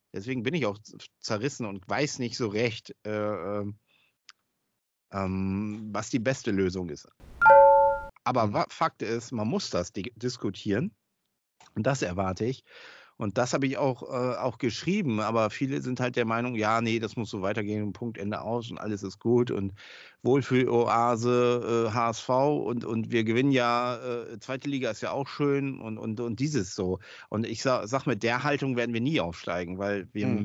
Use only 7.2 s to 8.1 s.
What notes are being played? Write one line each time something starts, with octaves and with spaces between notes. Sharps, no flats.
C#5 A5 F6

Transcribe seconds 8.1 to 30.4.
Aber mhm. Fakt ist, man muss das diskutieren. Und das erwarte ich. Und das habe ich auch, äh, auch geschrieben, aber viele sind halt der Meinung, ja, nee, das muss so weitergehen, Punkt, Ende aus und alles ist gut und Wohlfühl-Oase, äh, HSV und, und wir gewinnen ja, äh, zweite Liga ist ja auch schön und, und, und dieses so. Und ich sag, sag mit der Haltung werden wir nie aufsteigen, weil wir hm.